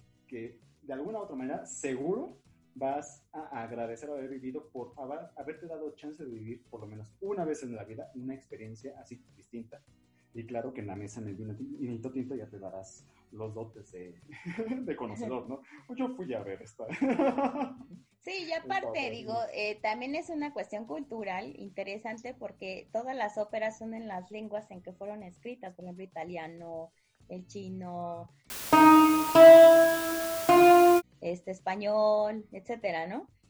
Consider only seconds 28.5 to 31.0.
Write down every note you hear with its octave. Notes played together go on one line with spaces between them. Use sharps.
D#4
E4
F4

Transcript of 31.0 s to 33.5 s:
este español, etcétera, ¿no?